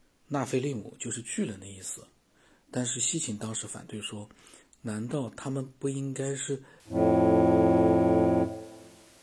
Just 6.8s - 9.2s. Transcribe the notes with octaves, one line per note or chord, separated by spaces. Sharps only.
F2 A2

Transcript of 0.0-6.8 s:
纳菲利姆就是巨人的意思。但是西秦当时反对说：“难道他们不应该是